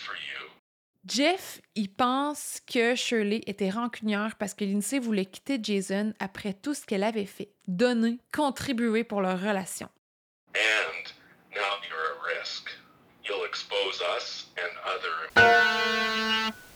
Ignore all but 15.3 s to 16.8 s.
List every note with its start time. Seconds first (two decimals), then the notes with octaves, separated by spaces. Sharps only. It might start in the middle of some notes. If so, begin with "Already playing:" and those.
15.37 A3 A#4 F5 F#6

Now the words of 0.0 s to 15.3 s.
for you. Jeff, il pense que Shirley était rancunière parce que Lindsay voulait quitter Jason après tout ce qu'elle avait fait, donner, contribuer pour leur relation. And now you're at risk. You'll expose us and other